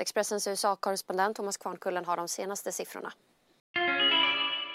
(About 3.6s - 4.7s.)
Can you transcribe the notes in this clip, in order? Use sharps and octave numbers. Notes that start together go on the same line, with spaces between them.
F4
C#4
G#4
E4
D5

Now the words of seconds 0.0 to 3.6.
Expressens USA-korrespondent Thomas Kvarnkullen har de senaste siffrorna.